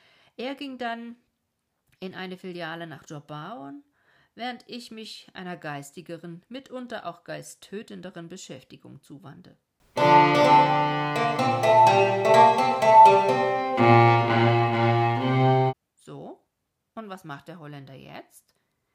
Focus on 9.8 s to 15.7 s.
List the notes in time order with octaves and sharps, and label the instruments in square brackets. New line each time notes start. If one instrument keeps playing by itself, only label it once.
[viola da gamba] D3 F3 [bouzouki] D4
[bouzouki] D4
[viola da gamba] D3 [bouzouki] C4
[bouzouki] A#3
[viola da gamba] A#2 [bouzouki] C4
[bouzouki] A3
G3
A3
A#3
C4
A3
G3
C4
[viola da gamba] A#2
A#2
A#2
C3